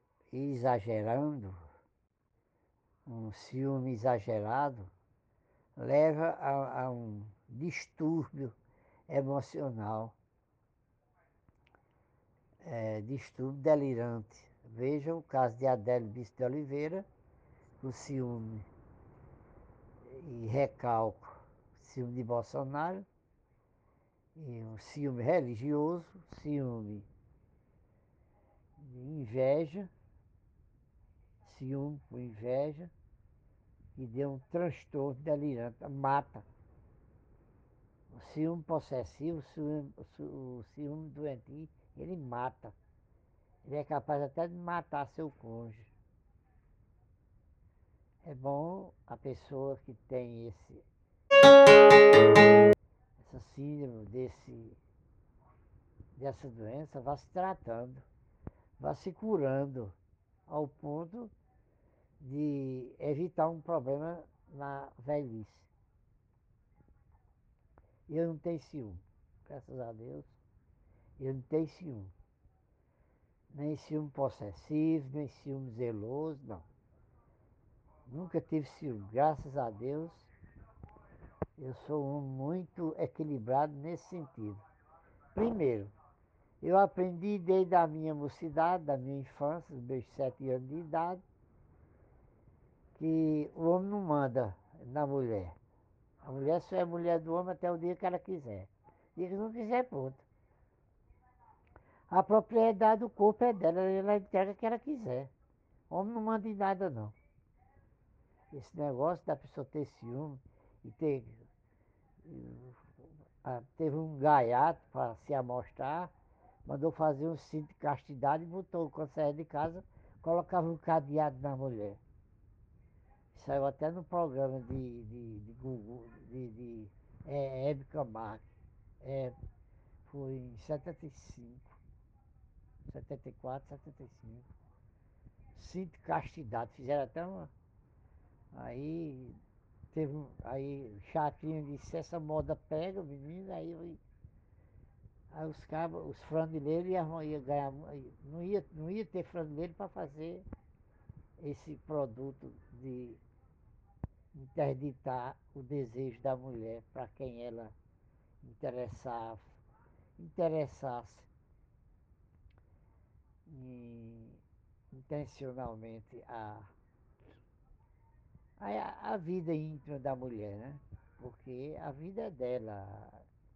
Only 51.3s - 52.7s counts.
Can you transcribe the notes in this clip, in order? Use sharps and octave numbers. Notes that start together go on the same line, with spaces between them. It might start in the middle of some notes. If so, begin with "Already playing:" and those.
Already playing: C#5
C#4
G#3
G#3
A2
G#3